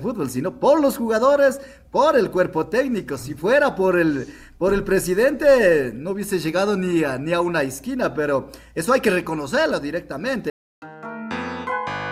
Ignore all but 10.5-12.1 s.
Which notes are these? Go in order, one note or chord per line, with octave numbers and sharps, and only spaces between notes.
D#3
A3 A#4
F2 B3
B4 F#5 G#5 C6
G1